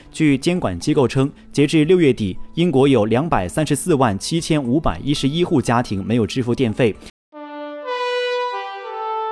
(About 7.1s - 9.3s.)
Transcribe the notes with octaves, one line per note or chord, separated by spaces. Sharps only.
D4
B4
G4
A4